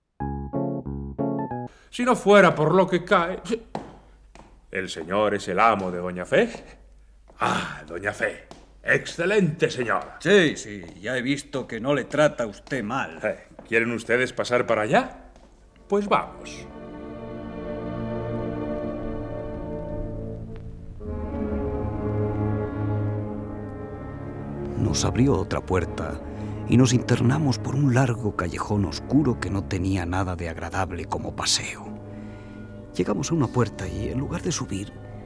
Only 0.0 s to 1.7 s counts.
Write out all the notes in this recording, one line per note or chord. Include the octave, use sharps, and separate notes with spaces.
C#2 G#5
C#3 F3 A3 C#4
C#2
C#3 F3 A3 C#4
A5
B2 G#5